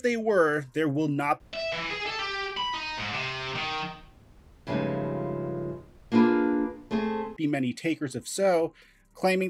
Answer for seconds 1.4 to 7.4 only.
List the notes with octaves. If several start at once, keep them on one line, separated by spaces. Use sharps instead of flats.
E5
E3
G#4
A4
G4
B5
D#4
G#2
C3
D#3
G2 C#3 F3 G#3 A3 D#4
A#3 D4 F4 G#4 B4
A3 C4 G#4 C5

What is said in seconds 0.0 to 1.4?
they were, there will not